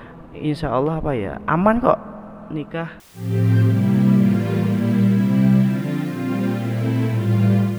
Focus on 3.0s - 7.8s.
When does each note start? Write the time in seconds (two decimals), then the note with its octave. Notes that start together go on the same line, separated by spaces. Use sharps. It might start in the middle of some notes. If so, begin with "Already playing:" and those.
3.12 A2 F3 C4 G4
3.60 C3 G3 A#3 E4
4.09 A2 E3 G3 A#3 F4
4.58 A#2 G3 A#3 E4
5.08 C3 G3 C4
5.56 D3 F3 C4 F4
6.05 A#2 G3 C4 F4
6.54 A#2 A3 C4 E4
7.03 A2 E3 G3 F4